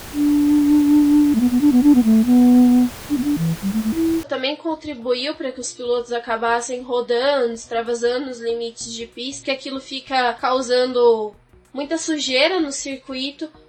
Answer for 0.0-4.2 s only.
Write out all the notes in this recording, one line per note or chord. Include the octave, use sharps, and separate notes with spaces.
D4
A3
B3
B3
D4
B3
D4
B3
A3
B3
D4
B3
D4
E3
G3
A3
A3
E4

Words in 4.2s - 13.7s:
Também contribuiu para que os pilotos acabassem rodando, extravasando os limites de pista, que aquilo fica causando muita sujeira no circuito